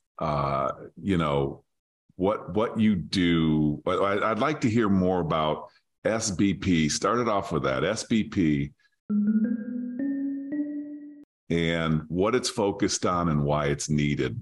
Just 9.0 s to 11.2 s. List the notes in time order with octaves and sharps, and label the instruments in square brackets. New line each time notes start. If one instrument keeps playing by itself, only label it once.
[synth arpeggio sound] G#3
A3
B3
C#4
D4